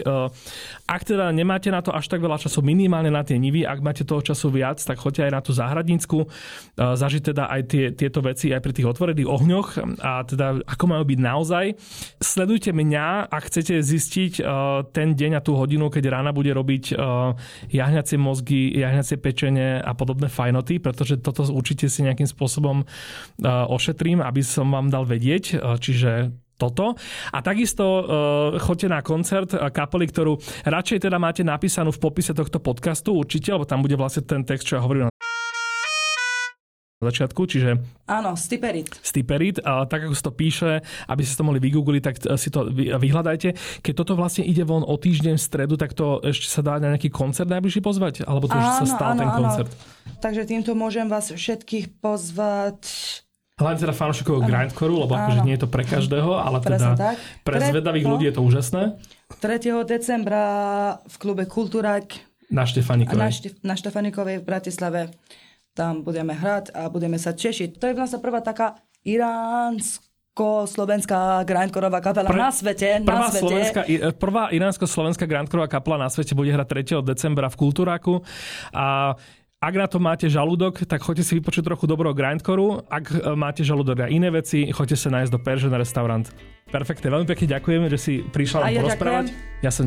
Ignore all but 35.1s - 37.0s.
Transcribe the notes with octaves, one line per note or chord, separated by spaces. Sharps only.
A#4
A#4
D#5
B4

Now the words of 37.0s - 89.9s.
na začiatku, čiže... Áno, Stiperit. Stiperit, uh, tak ako sa to píše, aby ste to mohli vygoogliť, tak si to vyhľadajte. Keď toto vlastne ide von o týždeň v stredu, tak to ešte sa dá na nejaký koncert najbližšie pozvať? Alebo to áno, už sa stal áno, ten koncert? Áno. Takže týmto môžem vás všetkých pozvať Hlavne teda fanúšikov grindcoreu, lebo akože nie je to pre každého, ale teda tak. pre zvedavých no. ľudí je to úžasné. 3. decembra v klube Kultúrak na Štefanikovej. Na, Štef- na Štefanikovej v Bratislave. Tam budeme hrať a budeme sa češiť. To je vlastne prvá taká iránsko-slovenská grindcoreová kapela Pre, na svete. Prvá, na svete. Slovenská, prvá iránsko-slovenská grindcoreová kapela na svete bude hrať 3. decembra v Kultúraku a ak na to máte žalúdok, tak choďte si vypočuť trochu dobrého grindcoreu. Ak e, máte žalúdok a iné veci, choďte sa nájsť do Persian Restaurant. Perfektne, veľmi pekne ďakujem, že si prišla nám ja porozprávať. Ďakujem. Ja som